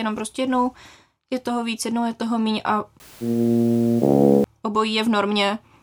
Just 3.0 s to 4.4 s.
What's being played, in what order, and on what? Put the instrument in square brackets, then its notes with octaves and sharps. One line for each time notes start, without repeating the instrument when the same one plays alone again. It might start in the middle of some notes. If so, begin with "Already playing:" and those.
[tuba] A#2
C#2